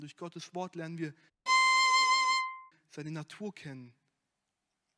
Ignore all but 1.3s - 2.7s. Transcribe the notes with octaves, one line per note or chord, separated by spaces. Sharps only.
C6